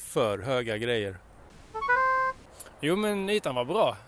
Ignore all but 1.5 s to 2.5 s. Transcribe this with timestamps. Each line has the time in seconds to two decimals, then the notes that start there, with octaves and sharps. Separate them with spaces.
1.74 A4
1.81 C#6
1.89 B4
1.96 C5